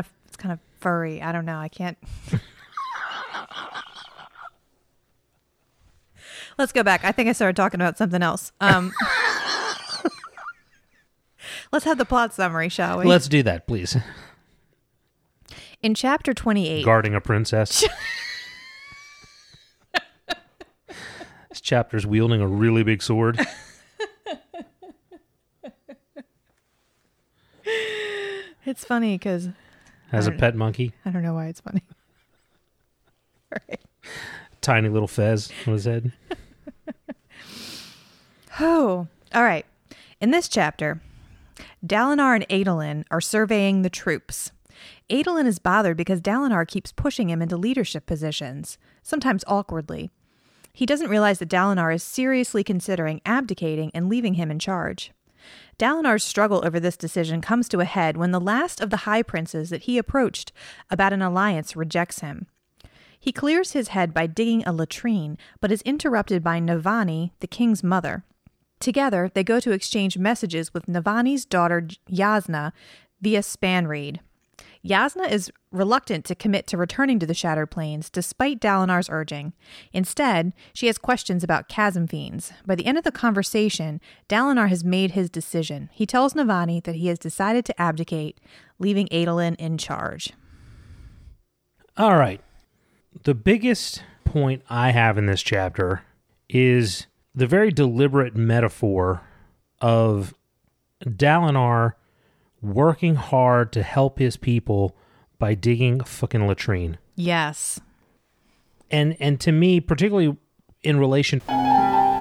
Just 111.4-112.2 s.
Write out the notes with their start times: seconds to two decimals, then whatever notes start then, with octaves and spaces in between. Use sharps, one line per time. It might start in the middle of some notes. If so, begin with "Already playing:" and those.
111.49 C3 F#5 G#5
111.65 G#5
111.70 G5 A5
111.78 G3
111.93 G5 A5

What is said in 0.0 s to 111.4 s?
of it's kind of furry. I don't know. I can't. Let's go back. I think I started talking about something else. Um, let's have the plot summary, shall we? Let's do that, please. In chapter 28, Guarding a princess. this chapter's wielding a really big sword. it's funny because As a pet monkey. I don't know why it's funny. right. Tiny little fez on his head. Oh, all right. In this chapter, Dalinar and Adolin are surveying the troops. Adolin is bothered because Dalinar keeps pushing him into leadership positions, sometimes awkwardly. He doesn't realize that Dalinar is seriously considering abdicating and leaving him in charge. Dalinar's struggle over this decision comes to a head when the last of the high princes that he approached about an alliance rejects him. He clears his head by digging a latrine, but is interrupted by Navani, the king's mother. Together, they go to exchange messages with Navani's daughter Yasna via Spanreed. Yasna is reluctant to commit to returning to the Shattered Plains despite Dalinar's urging. Instead, she has questions about chasm fiends. By the end of the conversation, Dalinar has made his decision. He tells Navani that he has decided to abdicate, leaving Adolin in charge. All right. The biggest point I have in this chapter is the very deliberate metaphor of Dalinar working hard to help his people by digging a fucking latrine. Yes. And and to me, particularly in relation